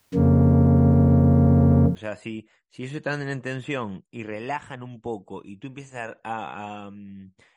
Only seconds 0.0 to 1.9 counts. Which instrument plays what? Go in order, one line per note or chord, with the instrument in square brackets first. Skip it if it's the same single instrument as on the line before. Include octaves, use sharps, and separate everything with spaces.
[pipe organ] F2 C#3 A#3